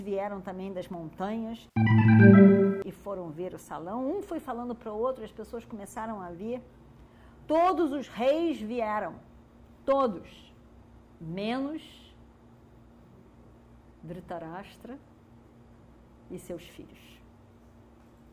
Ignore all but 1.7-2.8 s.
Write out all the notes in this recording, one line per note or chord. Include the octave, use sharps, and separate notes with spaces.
A2 G5
B5
A2
A5
A2 G5
G3 G5
E5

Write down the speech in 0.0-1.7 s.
vieram também das montanhas